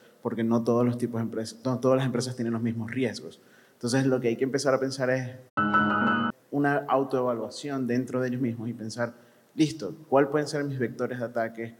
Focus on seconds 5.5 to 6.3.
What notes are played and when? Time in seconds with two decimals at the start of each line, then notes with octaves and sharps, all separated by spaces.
5.57 G#2 E6 F#6
5.74 E6 F#6
5.79 G#2
5.90 D#6 F6
6.01 A#3
6.07 E6 F#6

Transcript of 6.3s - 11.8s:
una autoevaluación dentro de ellos mismos y pensar, listo, ¿cuáles pueden ser mis vectores de ataque?